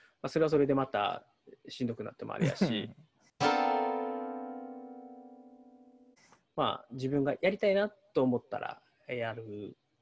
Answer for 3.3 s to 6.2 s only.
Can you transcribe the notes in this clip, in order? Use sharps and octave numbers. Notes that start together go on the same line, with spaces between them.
B3 C4 D4 F4 A4 A#4